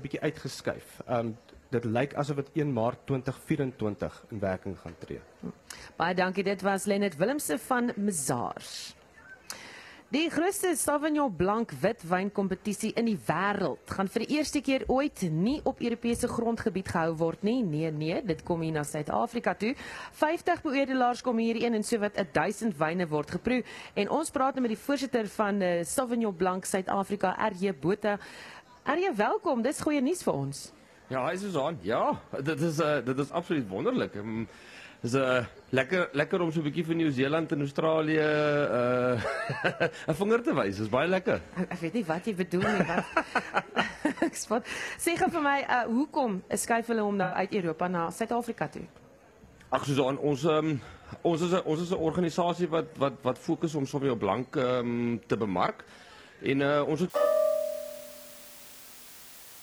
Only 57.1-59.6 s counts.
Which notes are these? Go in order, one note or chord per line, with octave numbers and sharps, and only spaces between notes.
B3 D5 D#5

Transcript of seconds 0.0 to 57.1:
'n bietjie uitgeskuif. Um dit lyk asof dit 1 Maart 2024 in werking gaan tree. Baie dankie. Dit was Lenet Willemse van Mzars. Die grootste Sauvignon Blanc witwyn kompetisie in die wêreld gaan vir die eerste keer ooit nie op Europese grondgebied gehou word nie. Nee, nee, dit kom hier na Suid-Afrika toe. 50 beoordelaars kom hierheen en sowat 1000 wyne word geproe. En ons praat nou met die voorsitter van uh, Sauvignon Blanc Suid-Afrika, RJ Botha. RJ, welkom. Dis goeie nuus vir ons. Ja, hy is Susan. Ja, dit is uh, dit is absoluut wonderlik. Um, is 'n uh, lekker lekker om so 'n bietjie vir Nieu-Seeland en Australië uh 'n vinger te wys. Dit is baie lekker. Ek, ek weet nie wat jy bedoel nie, wat. ek spot. Sê gou vir my, uh hoekom skuif hulle hom nou uit Europa na Suid-Afrika toe? Ag Susan, ons um, ons is 'n ons is 'n organisasie wat wat wat fokus om sommer op blank um, te bemark. En uh ons het